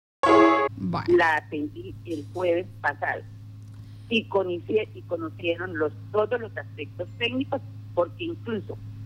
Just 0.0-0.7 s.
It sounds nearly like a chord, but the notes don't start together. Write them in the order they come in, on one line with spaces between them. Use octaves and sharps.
C#5 E4 G#4